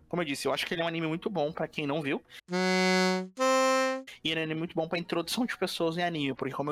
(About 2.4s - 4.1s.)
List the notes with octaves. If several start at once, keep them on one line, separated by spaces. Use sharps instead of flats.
F#3
C4